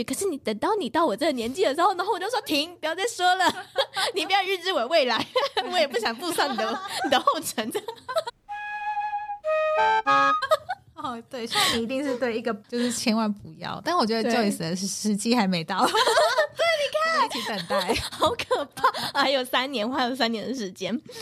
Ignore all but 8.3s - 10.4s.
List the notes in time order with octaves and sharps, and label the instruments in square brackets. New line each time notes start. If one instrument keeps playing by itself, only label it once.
[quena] G#5
D#5
[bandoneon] A4 G5
[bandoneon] C#4 G#5 [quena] D#6